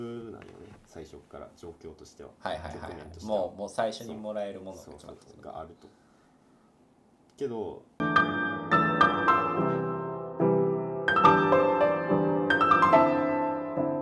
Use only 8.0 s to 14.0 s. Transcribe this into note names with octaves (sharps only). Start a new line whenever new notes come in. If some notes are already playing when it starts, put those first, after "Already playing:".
Already playing: E2 D3 A3 D6 G6
D6 G6
E2 D3 A3 E6 A6
D6 G6
C6 E6
C3 E3 G3
C3 E3 G3
G6
E6
E2 D3 G3 A5 D6
C5
D5
E2 D3 G3
G6
E6
D6
C6
D3 C4 E4 E5 A5
D3 C4 E4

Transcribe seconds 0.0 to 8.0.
なんよね最初から状況としては。はいはいはいはもうもう最初にもらえるものがあると。けど